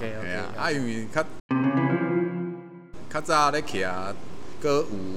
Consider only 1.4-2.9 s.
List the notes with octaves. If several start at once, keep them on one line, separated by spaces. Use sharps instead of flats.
C3
C#3
E3
F3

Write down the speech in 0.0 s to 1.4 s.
OK，OK，嘿啊，啊因为较